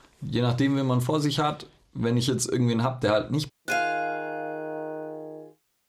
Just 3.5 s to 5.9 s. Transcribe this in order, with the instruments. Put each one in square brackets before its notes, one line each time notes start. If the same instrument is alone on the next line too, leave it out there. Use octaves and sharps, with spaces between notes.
[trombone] D#3 [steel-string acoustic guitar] F4 G#4 F5 [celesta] F#6 D#7